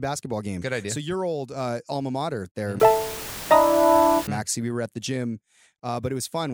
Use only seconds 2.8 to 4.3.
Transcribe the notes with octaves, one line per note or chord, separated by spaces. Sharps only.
A4 E5 A5
D4 E4 D#5 A#5 D#6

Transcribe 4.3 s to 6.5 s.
Maxie. We were at the gym, uh, but it was fun.